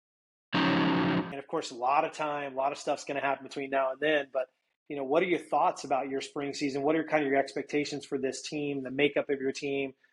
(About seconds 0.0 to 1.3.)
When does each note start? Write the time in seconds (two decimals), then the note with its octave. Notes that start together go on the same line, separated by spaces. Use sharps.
0.54 F3 F#3 G#3 C#4 D#4